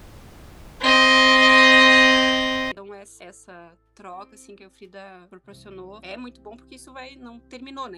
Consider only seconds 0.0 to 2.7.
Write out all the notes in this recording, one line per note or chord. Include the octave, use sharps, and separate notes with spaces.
C4 D#5